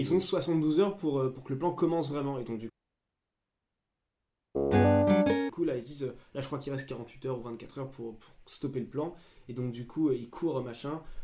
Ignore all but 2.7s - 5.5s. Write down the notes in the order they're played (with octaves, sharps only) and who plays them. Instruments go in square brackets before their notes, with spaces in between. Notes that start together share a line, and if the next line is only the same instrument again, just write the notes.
[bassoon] C#2
[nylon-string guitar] G2 B3 G#4
[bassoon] D4
[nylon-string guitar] F#3 G3
C#4 A#4